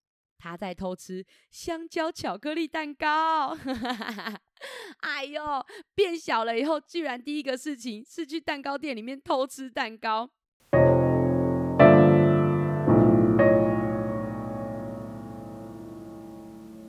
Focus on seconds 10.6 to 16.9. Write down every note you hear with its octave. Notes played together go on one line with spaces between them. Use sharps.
F1 F2 C3 C#5 D#5
G2 D3 F3 A#3 D5 E5
B1 A2 F3
C#5 D#5